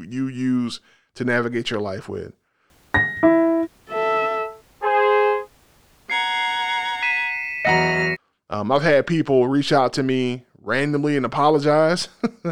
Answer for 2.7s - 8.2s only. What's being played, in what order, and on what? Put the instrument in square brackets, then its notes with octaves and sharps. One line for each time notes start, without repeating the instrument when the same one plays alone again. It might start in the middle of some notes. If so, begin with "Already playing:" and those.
[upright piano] A#6
E4
[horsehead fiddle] A4 E5
[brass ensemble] G#4 C5
[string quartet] F#5 A#5 G#6 [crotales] C7 C#7
[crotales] B6 D#7 E7
[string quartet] E2 F#3 F6 [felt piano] D#5 F#5 A#5 [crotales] A#6 C#7